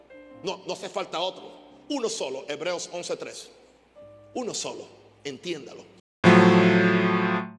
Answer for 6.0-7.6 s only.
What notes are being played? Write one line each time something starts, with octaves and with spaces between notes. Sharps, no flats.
A2 F3 F#3 A3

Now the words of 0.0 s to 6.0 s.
No, no hace falta otro. Uno solo, Hebreos 11.3. Uno solo, entiéndalo,